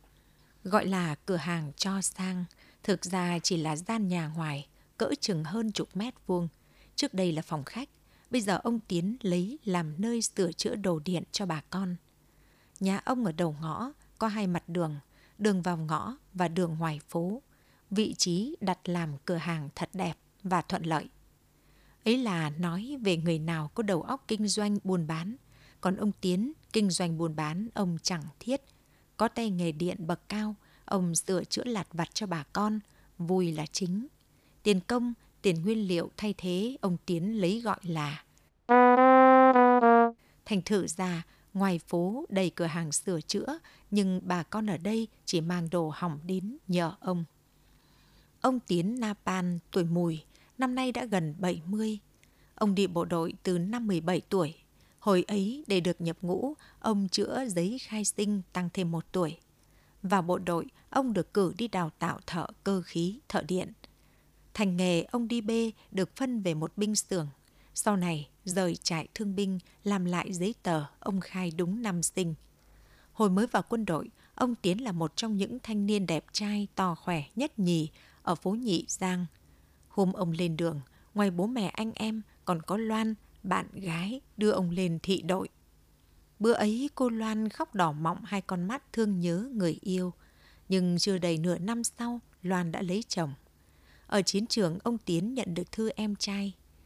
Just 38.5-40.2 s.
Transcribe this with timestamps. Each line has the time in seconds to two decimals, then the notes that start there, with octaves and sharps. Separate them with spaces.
38.69 B3
38.97 C4
39.54 B3
39.81 A#3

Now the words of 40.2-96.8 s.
Thành thử ra, ngoài phố đầy cửa hàng sửa chữa, nhưng bà con ở đây chỉ mang đồ hỏng đến nhờ ông. Ông Tiến Napan tuổi mùi, năm nay đã gần 70. Ông đi bộ đội từ năm 17 tuổi. Hồi ấy để được nhập ngũ, ông chữa giấy khai sinh tăng thêm một tuổi. Vào bộ đội, ông được cử đi đào tạo thợ cơ khí, thợ điện. Thành nghề ông đi bê được phân về một binh xưởng. Sau này, rời trại thương binh làm lại giấy tờ ông khai đúng năm sinh. Hồi mới vào quân đội, ông Tiến là một trong những thanh niên đẹp trai to khỏe nhất nhì ở phố Nhị Giang. Hôm ông lên đường, ngoài bố mẹ anh em còn có Loan, bạn gái đưa ông lên thị đội. Bữa ấy cô Loan khóc đỏ mọng hai con mắt thương nhớ người yêu. Nhưng chưa đầy nửa năm sau, Loan đã lấy chồng. Ở chiến trường, ông Tiến nhận được thư em trai.